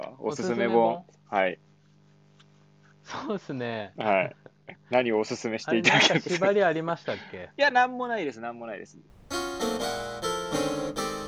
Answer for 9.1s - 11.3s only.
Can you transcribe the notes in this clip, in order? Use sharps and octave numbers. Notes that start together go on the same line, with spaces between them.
C#4 D#4 F4 F#4
F#3 A3 A#3 C4 D#4
A#2 G#3 A#3 E4 F#4 F#5
F3 E4 A4 A#4
G#2 D3 D#3 C4 C#4 G#4
D#3 G#3 C4 G4 A4 D5